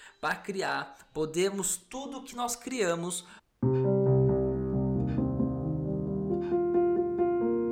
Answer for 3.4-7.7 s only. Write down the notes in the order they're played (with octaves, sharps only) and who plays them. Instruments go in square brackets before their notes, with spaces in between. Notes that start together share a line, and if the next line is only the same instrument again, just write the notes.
[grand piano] C3
G3
C2
C2
G3
C2
D#2
C4
C4
D#3
G3
G3
F4
F4
F4
F4
F4
A#3